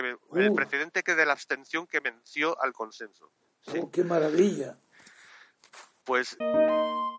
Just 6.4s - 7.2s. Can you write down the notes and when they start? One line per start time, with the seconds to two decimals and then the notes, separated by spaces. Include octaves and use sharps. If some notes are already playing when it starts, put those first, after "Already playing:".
Already playing: A#3 D#5
6.54 D#4
6.68 C6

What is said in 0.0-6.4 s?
el uh. precedente que de la abstención que venció al consenso. Oh, ¡Qué maravilla! Pues